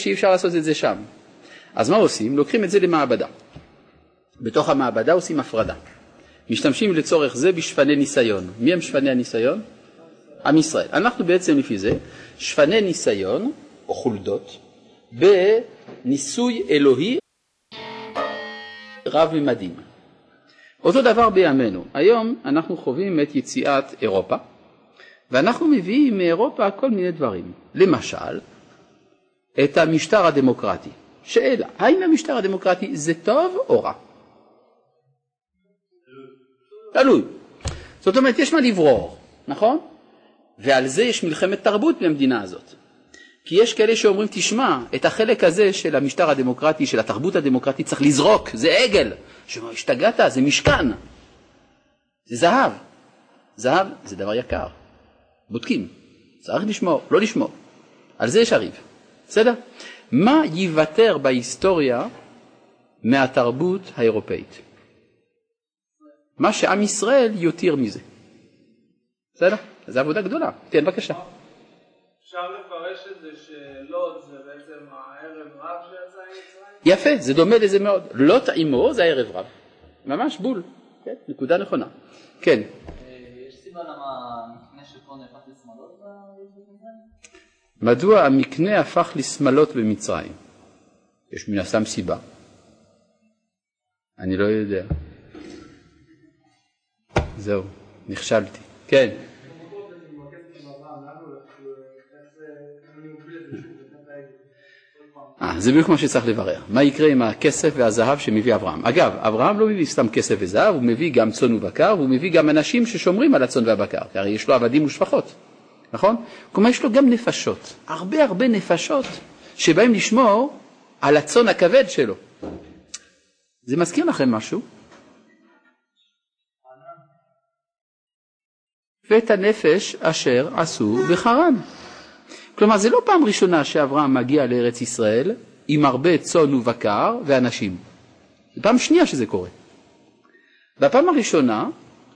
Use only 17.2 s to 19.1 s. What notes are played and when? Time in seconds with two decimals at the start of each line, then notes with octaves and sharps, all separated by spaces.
17.73 A3 D#4
18.16 A3 C5 D5 D#5 G#5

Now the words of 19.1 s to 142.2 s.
רב-ממדים. אותו דבר בימינו. היום אנחנו חווים את יציאת אירופה, ואנחנו מביאים מאירופה כל מיני דברים. למשל, את המשטר הדמוקרטי. שאלה, האם המשטר הדמוקרטי זה טוב או רע? תלוי. זאת אומרת, יש מה לברור, נכון? ועל זה יש מלחמת תרבות במדינה הזאת. כי יש כאלה שאומרים, תשמע, את החלק הזה של המשטר הדמוקרטי, של התרבות הדמוקרטית, צריך לזרוק, זה עגל. השתגעת, זה משכן, זה זהב. זהב זה דבר יקר, בודקים, צריך לשמור, לא לשמור. על זה יש הריב, בסדר? מה ייוותר בהיסטוריה מהתרבות האירופאית? מה שעם ישראל יותיר מזה. בסדר? זו עבודה גדולה. כן, בבקשה. אפשר לפרש את זה שלוט זה בעצם הערב רב שיצא עם מצרים? יפה, זה דומה לזה מאוד. לוט עמו זה הערב רב. ממש בול. כן, נקודה נכונה. כן. יש סיבה למה המקנה של פה נהפך לשמאלות במצרים? מדוע המקנה הפך לשמלות במצרים? יש מן הסתם סיבה. אני לא יודע. זהו, נכשלתי. כן. אה, זה בדיוק מה שצריך לברר. מה יקרה עם הכסף והזהב שמביא אברהם? אגב, אברהם לא מביא סתם כסף וזהב, הוא מביא גם צאן ובקר, והוא מביא גם אנשים ששומרים על הצאן והבקר, כי הרי יש לו עבדים ושפחות, נכון? כלומר, יש לו גם נפשות, הרבה הרבה נפשות שבאים לשמור על הצאן הכבד שלו. זה מזכיר לכם משהו? ואת הנפש אשר עשו בחרן. כלומר, זה לא פעם ראשונה שאברהם מגיע לארץ ישראל עם הרבה צאן ובקר ואנשים. זו פעם שנייה שזה קורה. בפעם הראשונה,